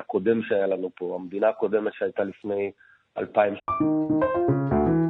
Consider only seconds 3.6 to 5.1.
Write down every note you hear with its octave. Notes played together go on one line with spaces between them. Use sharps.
D6
D#3
D#3
C5
F4
C#3
D2
E3